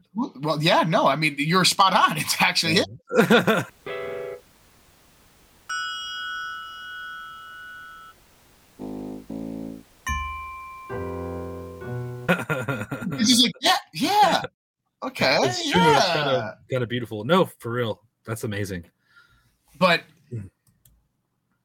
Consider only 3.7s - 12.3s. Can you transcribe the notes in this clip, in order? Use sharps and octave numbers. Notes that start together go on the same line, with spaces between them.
G4 G#4 B4 C#5 D#5 E5
E6 F#6
G#1
A1
G#1 D2 C6 A6 D7
F2 G4 B4
B2 F#4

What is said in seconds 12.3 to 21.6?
It's just like, yeah, yeah, okay, It's true. It's kind yeah. of, kind of beautiful. No, for real. That's amazing. But hmm.